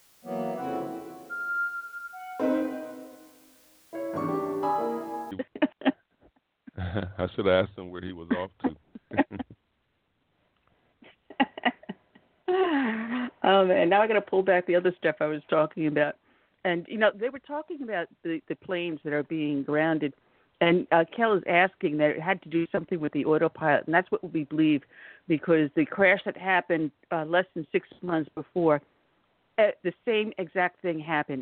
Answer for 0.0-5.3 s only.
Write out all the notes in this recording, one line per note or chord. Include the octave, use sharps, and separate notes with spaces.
E3 F#3 A#3 B3
F2 C#3 C4 E4 F#4 F#5
F6
F#5
C4 D#4 B4
E4 C#5
E2 D4 C#6
D4 G4
D5 G#5 B5 D#6 E6
A#3 E4
G#5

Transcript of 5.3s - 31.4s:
He, I should have asked him where he was off to. oh man, now I got to pull back the other stuff I was talking about. And you know, they were talking about the the planes that are being grounded. And uh, Kel is asking that it had to do something with the autopilot, and that's what we believe, because the crash that happened uh, less than six months before, uh, the same exact thing happened.